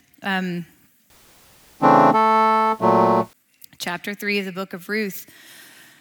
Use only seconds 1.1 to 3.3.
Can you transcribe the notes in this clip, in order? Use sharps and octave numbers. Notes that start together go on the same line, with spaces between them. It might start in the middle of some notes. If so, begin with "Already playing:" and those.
C#3 E3 A3 C4 D4
A3 A4
A#2 F#3 A3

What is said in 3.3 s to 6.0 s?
chapter three of the book of Ruth.